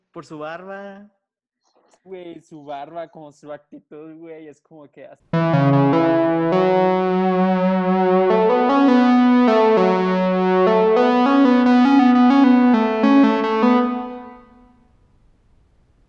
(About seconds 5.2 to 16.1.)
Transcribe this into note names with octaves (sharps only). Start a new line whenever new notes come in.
E3
C#3
C#3
E3
F#3
A3
B3
C#4
B3
A3
F#3
A3
B3
C#4
B3
B3
C#4
B3
B3
C#4
B3
A3
C#4
A3
A3
B3